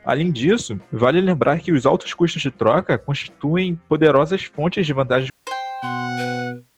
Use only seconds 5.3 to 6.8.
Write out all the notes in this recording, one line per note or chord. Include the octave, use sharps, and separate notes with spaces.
C5 G5
B2 F#5 C6
B4